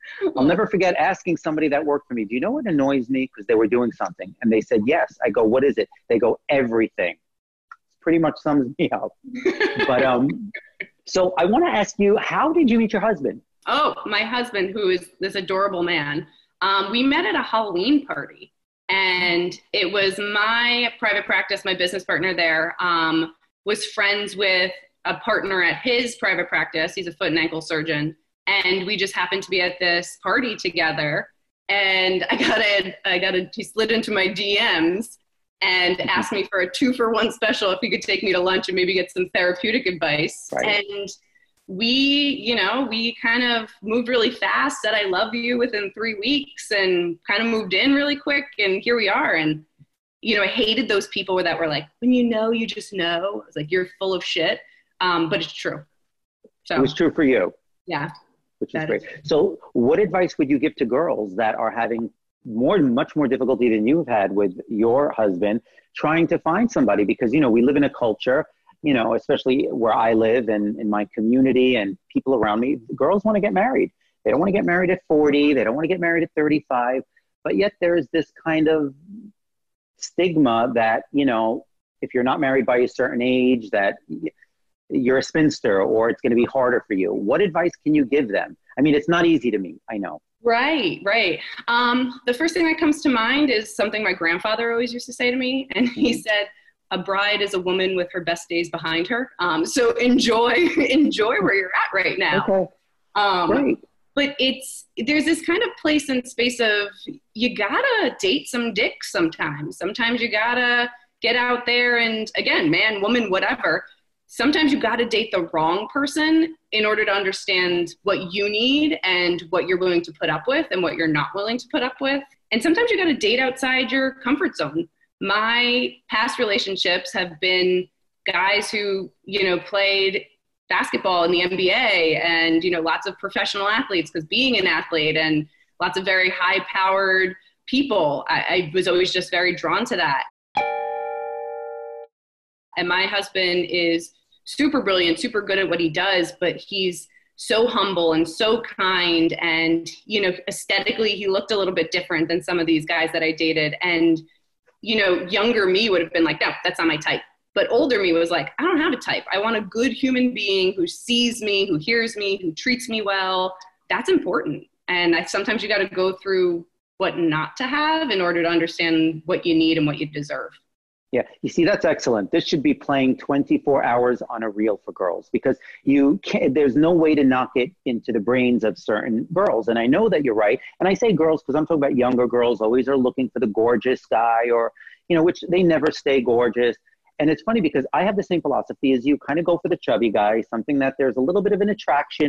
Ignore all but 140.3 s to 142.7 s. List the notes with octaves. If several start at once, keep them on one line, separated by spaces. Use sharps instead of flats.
A#4 D5 G5 G#5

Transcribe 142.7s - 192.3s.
And my husband is super brilliant super good at what he does but he's so humble and so kind and you know aesthetically he looked a little bit different than some of these guys that I dated and you know younger me would have been like no that's not my type but older me was like, I don't have a type. I want a good human being who sees me, who hears me, who treats me well. That's important. And I, sometimes you got to go through what not to have in order to understand what you need and what you deserve. Yeah, you see, that's excellent. This should be playing 24 hours on a reel for girls because you can't, there's no way to knock it into the brains of certain girls. And I know that you're right. And I say girls because I'm talking about younger girls always are looking for the gorgeous guy or, you know, which they never stay gorgeous. And it's funny because I have the same philosophy as you kind of go for the chubby guy, something that there's a little bit of an attraction.